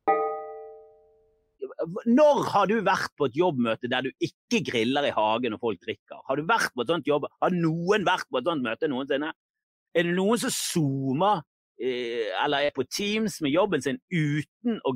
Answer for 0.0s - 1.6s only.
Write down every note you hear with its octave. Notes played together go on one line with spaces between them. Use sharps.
A4 D#5 F5 G5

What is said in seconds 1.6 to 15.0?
Når har du vært på et jobbmøte der du ikke griller i hagen og folk drikker? Har du vært på et sånt jobb? Har noen vært på et sånt møte noensinne? Er det noen som zoomer uh, eller er på Teams med jobben sin uten å